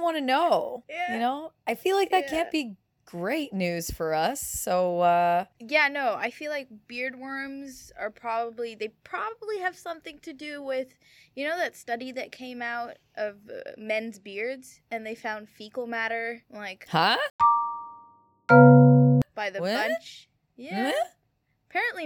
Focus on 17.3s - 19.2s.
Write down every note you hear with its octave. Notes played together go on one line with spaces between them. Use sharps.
A#5 D6
C#3 B3 B4 F5 A#5 F6